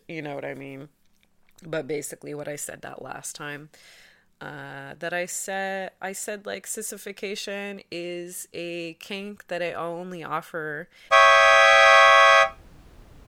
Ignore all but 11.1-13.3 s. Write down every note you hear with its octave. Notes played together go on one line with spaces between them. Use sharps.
C#5 E5 G5 C#6 D#6